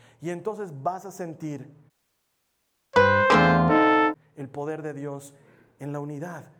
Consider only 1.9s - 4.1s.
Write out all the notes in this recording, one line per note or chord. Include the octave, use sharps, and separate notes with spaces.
G2 B4 C5
E2 D3 A3 C4 F4 G#4
D#4 A4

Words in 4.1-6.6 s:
el poder de Dios en la unidad.